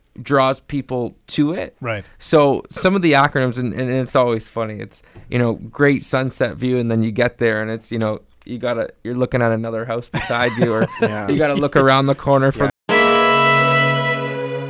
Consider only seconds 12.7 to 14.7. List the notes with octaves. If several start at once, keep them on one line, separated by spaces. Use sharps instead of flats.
C#3 G#3 A#3 B4 E5 B5